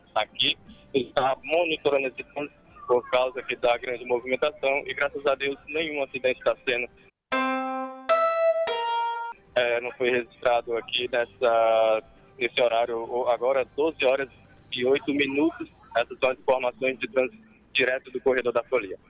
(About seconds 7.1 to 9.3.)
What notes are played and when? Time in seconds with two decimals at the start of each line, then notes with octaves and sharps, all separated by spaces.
7.32 C4
8.09 E5
8.67 A#4